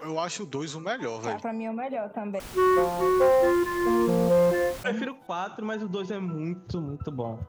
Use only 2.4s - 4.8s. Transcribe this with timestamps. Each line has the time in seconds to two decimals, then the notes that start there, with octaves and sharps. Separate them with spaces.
2.55 F#4
2.77 F3
2.98 F#4
3.20 C4
3.42 F4
3.64 F4
3.86 A#3
4.07 F3
4.29 C5
4.51 F4